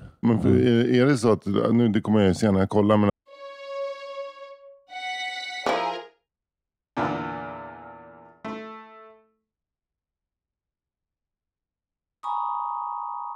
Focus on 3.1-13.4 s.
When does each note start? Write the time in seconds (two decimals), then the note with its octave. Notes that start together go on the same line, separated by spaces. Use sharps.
3.31 C#5
4.92 F#5 B6
5.66 F3 E4 G#4 A#4
6.97 E2 A#2 D3 E3
8.44 A3
12.23 G#5 A#5 B5 C#6 D#6